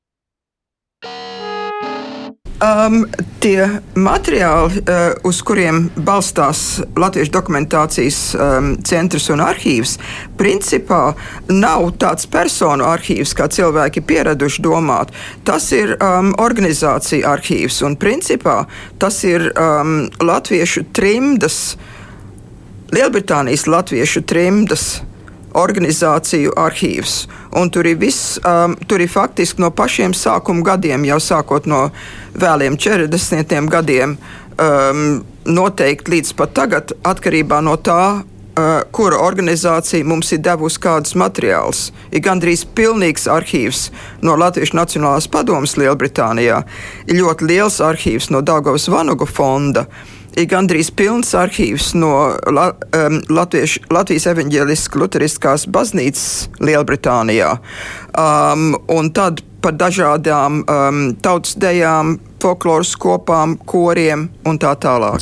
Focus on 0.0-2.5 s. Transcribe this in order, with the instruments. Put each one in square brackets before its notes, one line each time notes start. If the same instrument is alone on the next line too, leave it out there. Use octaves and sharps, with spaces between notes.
[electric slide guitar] A#4 F#5
[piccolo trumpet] G#4
[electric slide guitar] A3 C4 D4